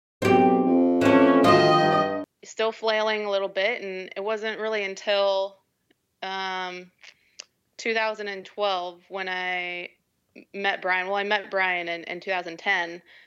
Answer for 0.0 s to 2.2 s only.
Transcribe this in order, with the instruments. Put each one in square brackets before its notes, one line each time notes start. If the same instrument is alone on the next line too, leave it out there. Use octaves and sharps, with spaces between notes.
[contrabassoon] B1 [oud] C4 G4
[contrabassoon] F2
[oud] E3 A3 [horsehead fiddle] C#4
[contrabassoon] D2 [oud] D#3 F4 [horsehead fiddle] D#5
[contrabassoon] G2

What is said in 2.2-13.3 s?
still flailing a little bit, and it wasn't really until um, 2012 when I met Brian. Well, I met Brian in, in 2010.